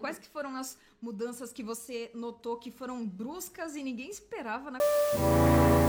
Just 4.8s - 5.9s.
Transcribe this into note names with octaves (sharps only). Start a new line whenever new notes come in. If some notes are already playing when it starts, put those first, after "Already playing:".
Already playing: D5
E2 C#3 E3 G3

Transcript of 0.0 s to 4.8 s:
Quais que foram as mudanças que você notou que foram bruscas e ninguém esperava na